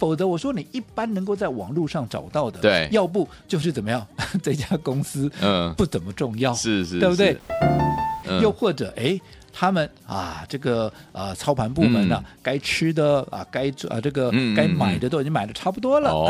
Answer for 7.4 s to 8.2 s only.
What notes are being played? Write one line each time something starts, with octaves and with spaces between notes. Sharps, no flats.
E5
D2 D3 F3 A3 C4 F5
A5
A5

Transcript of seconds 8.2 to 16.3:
嗯、又或者哎，他们啊，这个呃操盘部门呢、啊，嗯、该吃的啊，该啊这个、嗯、该买的都已经买的差不多了，